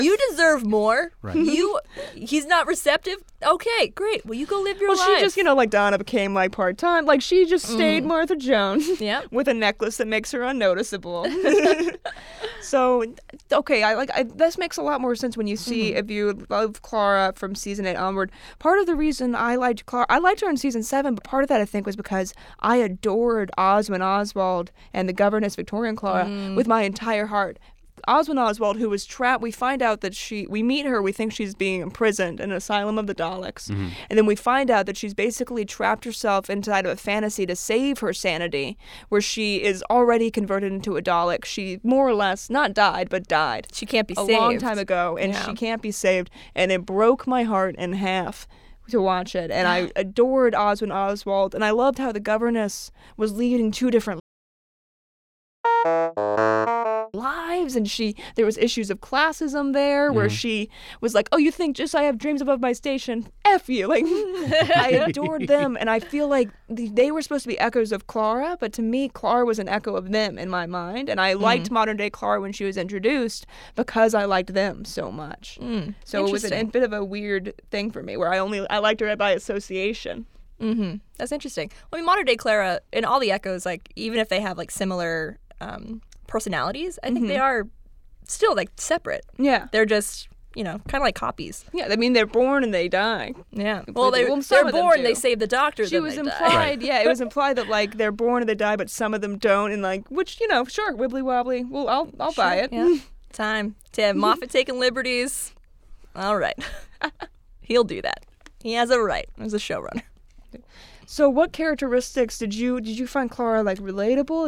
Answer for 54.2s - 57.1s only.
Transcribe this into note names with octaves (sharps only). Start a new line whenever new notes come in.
A#4
E3
G#2
A2
A#3
A3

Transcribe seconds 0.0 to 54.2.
You deserve more. You, he's not receptive. Okay, great. Well, you go live your well, life. she just, you know, like Donna became like part time. Like she just stayed Martha Jones. Mm. Yep. with a necklace that makes her unnoticeable. so, okay, I like I, this makes a lot more sense when you see Mm-hmm. if you love Clara from season eight onward. Part of the reason I liked Clara, I liked her in season seven, but part of that I think was because I adored Oswin Oswald and the governess Victorian Clara Mm. with my entire heart. Oswin Oswald, who was trapped, we find out that she, we meet her, we think she's being imprisoned in an asylum of the Daleks. And then we find out that she's basically trapped herself inside of a fantasy to save her sanity, where she is already converted into a Dalek. She more or less, not died, but died she can't be a saved. A long time ago, and Yeah. she can't be saved. And it broke my heart in half to watch it. And I adored Oswin Oswald, and I loved how the governess was leading two different